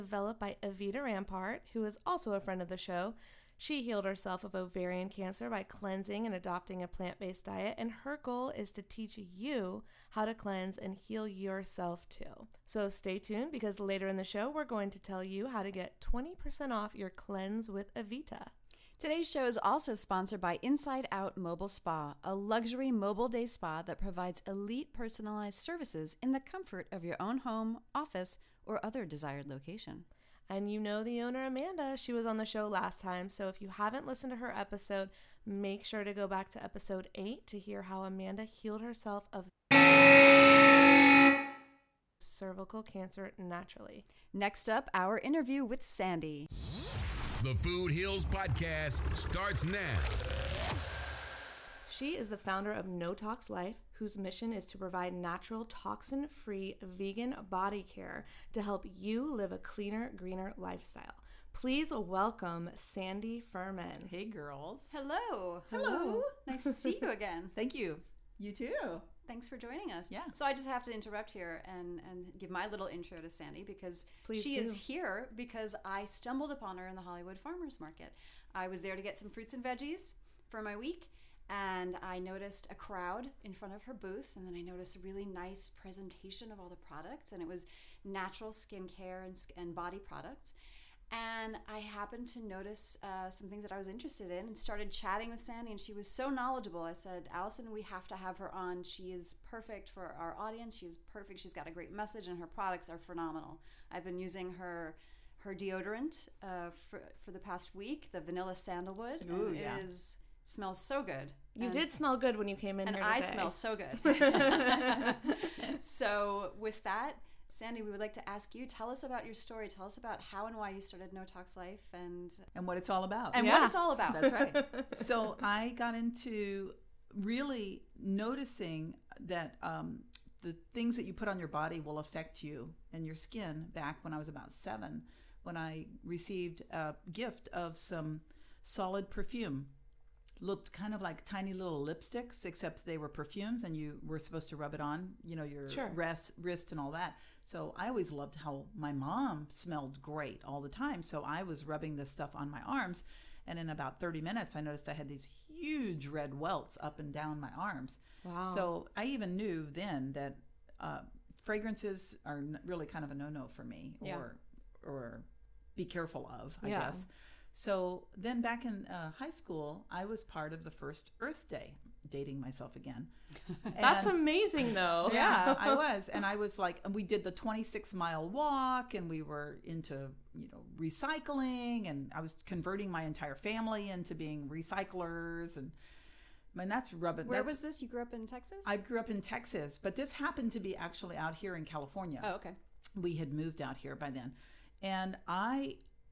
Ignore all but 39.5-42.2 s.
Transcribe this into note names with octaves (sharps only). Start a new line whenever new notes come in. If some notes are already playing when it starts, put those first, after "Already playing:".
C#4 A4